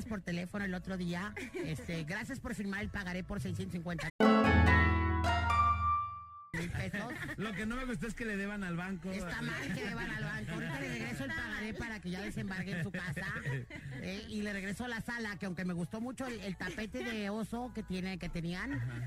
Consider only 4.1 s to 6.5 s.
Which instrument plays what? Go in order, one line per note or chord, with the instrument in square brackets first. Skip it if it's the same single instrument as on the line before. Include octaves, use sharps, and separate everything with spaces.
[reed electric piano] A3 C4 [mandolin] C#5 E5 F#5
[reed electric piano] E2 G#2 [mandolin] A4 F#5 G#5
[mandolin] E4 F#4
E5 F5 A#5
D6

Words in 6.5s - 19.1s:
mil pesos. Lo que no me gustó es que le deban al banco. Está mal que deban al banco. Ahorita le regreso el pagaré para que ya desembargue en su casa. Eh, y le regreso a la sala, que aunque me gustó mucho el, el tapete de oso que tiene, que tenían,